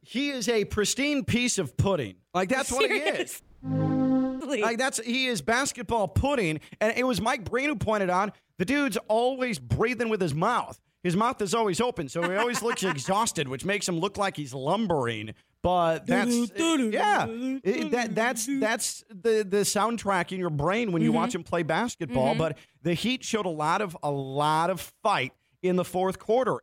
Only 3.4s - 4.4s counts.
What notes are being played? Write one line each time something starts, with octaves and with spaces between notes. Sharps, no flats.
G#2 D#3 C4
C4